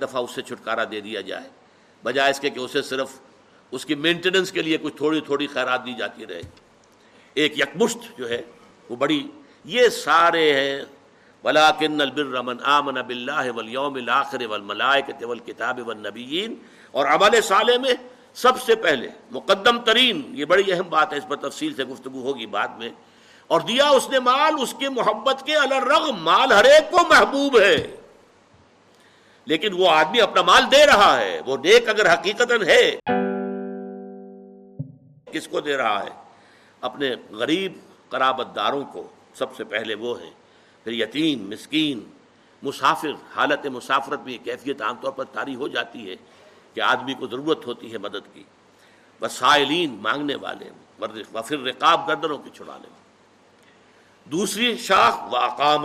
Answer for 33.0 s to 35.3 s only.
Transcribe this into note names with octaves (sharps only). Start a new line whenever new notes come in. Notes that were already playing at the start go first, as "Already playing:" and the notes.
G3 B3 F#5 G#5